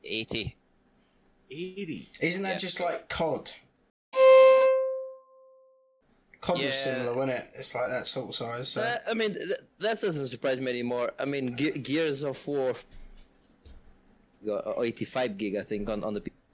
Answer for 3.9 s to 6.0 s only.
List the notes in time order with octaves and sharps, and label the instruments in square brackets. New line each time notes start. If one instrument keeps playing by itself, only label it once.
[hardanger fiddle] C5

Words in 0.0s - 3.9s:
80. 80. Isn't that Yeah. just like COD?